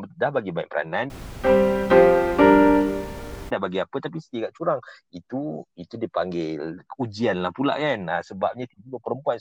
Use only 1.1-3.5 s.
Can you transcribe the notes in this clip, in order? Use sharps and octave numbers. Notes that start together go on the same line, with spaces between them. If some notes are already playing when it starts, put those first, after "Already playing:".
G3 C4 G4
F3 C4 G4 C5
G3 D4 A#4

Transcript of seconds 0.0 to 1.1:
yang dah bagi main peranan